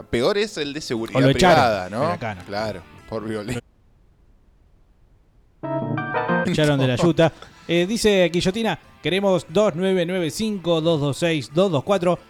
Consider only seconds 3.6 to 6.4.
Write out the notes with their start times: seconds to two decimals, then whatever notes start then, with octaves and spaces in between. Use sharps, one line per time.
5.63 C#3 D#4 E4 E5 A#5
5.82 A#2 D3
5.97 F#5 D6 G6
6.14 A#4 B4 D#5 F#5 A5
6.28 F3 A#3 C5 A#5 D#6 G6